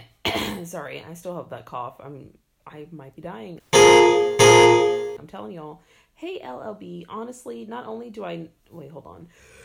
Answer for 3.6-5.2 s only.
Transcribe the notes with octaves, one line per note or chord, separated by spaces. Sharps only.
F3 A#3 G#4
F3 A#3 G#4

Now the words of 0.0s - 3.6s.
Sorry, I still have that cough. I'm I might be dying.